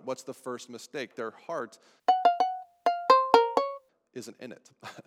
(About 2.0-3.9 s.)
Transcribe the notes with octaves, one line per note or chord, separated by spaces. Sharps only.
F#5
F5
F#5
F5
C5
A#4
C#5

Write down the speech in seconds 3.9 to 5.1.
isn't in it.